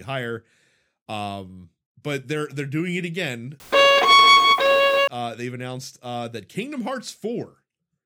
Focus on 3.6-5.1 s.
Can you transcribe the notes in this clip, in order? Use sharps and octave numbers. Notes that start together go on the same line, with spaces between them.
C#5
C#6
C#5